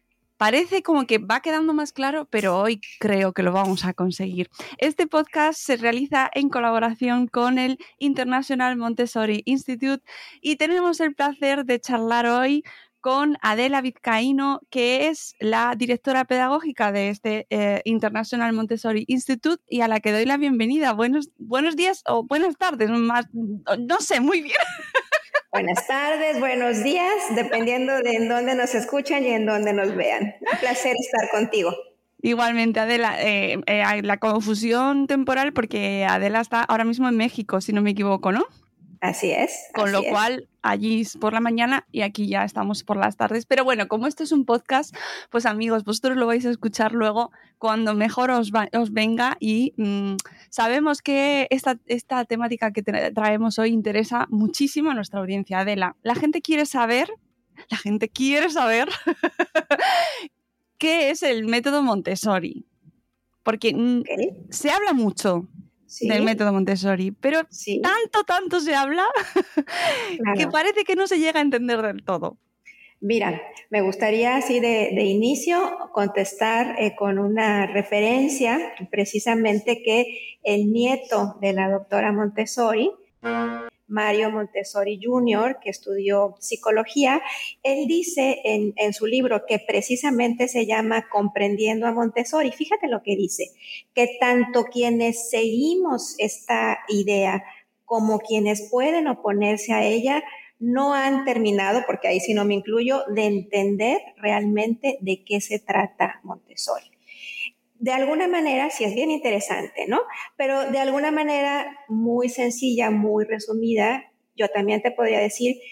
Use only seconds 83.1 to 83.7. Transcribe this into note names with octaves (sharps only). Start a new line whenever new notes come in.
A#2 A#3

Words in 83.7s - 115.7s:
Mario Montessori Jr., que estudió psicología, él dice en, su libro que precisamente se llama Comprendiendo a Montessori. Fíjate lo que dice, que tanto quienes seguimos esta idea como quienes pueden oponerse a ella, no han terminado, porque ahí sí no me incluyo, de entender realmente de qué se trata Montessori. De alguna manera, sí es bien interesante, ¿no? Pero de alguna manera muy sencilla, muy resumida, yo también te podría decir